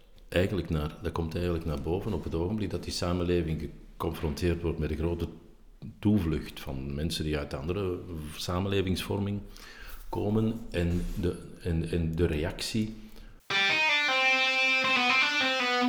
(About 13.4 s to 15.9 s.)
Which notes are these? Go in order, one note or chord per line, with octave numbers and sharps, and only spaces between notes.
G3
D#4
D4
C4
C4
B3
C4
D4
C4
B3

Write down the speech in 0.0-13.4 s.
eigenlijk naar, dat komt eigenlijk naar boven op het ogenblik dat die samenleving geconfronteerd wordt met een grote toevlucht van mensen die uit andere samenlevingsvorming komen en de, en, en de, reactie,